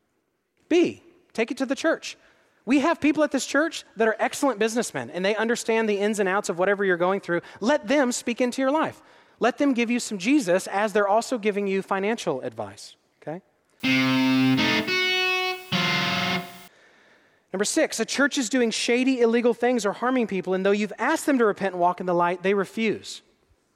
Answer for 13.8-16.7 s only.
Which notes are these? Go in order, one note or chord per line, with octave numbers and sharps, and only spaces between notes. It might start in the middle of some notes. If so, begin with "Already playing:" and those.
C3
A3 D#4
F#4
F#3 F4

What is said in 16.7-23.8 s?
Number six, a church is doing shady, illegal things or harming people, and though you've asked them to repent and walk in the light, they refuse.